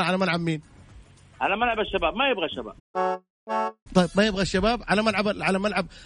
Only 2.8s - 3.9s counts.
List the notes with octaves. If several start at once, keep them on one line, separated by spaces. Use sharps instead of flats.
F#3 F#4 A4 C#5
A3 F#4 A4 C#5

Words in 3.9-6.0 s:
طيب ما يبغى الشباب على ملعب على ملعب